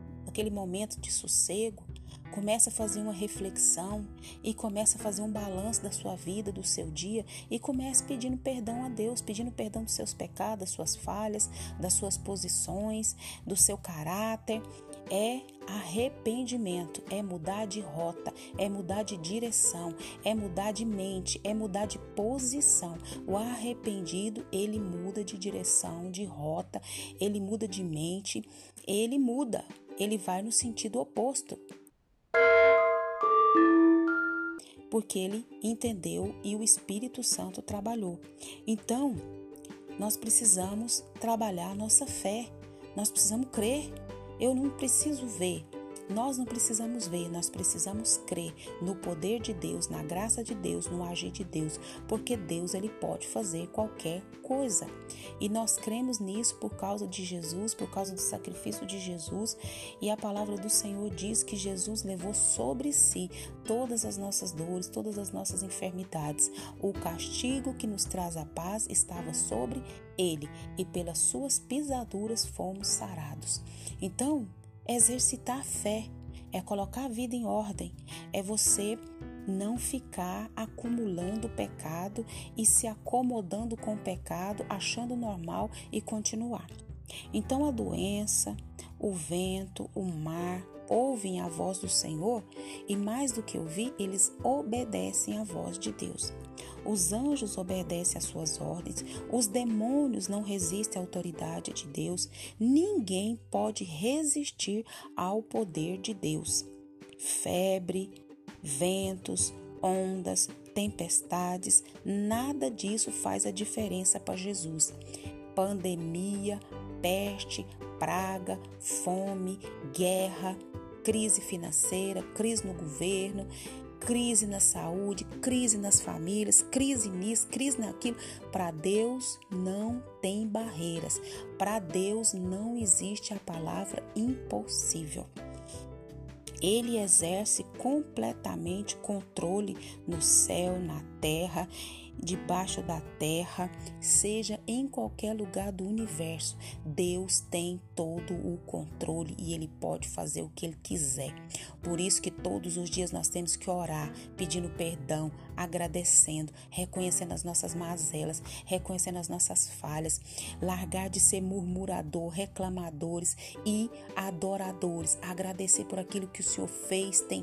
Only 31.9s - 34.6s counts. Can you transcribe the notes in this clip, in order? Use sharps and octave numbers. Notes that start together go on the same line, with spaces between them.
A#4 E5 C6 F6 G#6 C7
D#6
A4 D6
E4 A6
F6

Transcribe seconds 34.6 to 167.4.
porque ele entendeu e o Espírito Santo trabalhou. Então, nós precisamos trabalhar nossa fé, nós precisamos crer. Eu não preciso ver, nós não precisamos ver, nós precisamos crer no poder de Deus, na graça de Deus, no agir de Deus, porque Deus ele pode fazer qualquer coisa. E nós cremos nisso por causa de Jesus, por causa do sacrifício de Jesus, e a palavra do Senhor diz que Jesus levou sobre si todas as nossas dores, todas as nossas enfermidades. O castigo que nos traz a paz estava sobre ele, e pelas suas pisaduras fomos sarados. Então, Exercitar a fé é colocar a vida em ordem, é você não ficar acumulando pecado e se acomodando com o pecado, achando normal e continuar. Então a doença, o vento, o mar ouvem a voz do Senhor e mais do que ouvir, eles obedecem à voz de Deus. Os anjos obedecem às suas ordens, os demônios não resistem à autoridade de Deus, ninguém pode resistir ao poder de Deus. Febre, ventos, ondas, tempestades, nada disso faz a diferença para Jesus. Pandemia, peste, praga, fome, guerra, crise financeira, crise no governo, crise na saúde, crise nas famílias, crise nisso, crise naquilo. Para Deus não tem barreiras. Para Deus não existe a palavra impossível. Ele exerce completamente controle no céu, na terra debaixo da terra, seja em qualquer lugar do universo, Deus tem todo o controle e ele pode fazer o que ele quiser. Por isso que todos os dias nós temos que orar, pedindo perdão, agradecendo, reconhecendo as nossas mazelas, reconhecendo as nossas falhas, largar de ser murmurador, reclamadores e adoradores, agradecer por aquilo que o Senhor fez, tem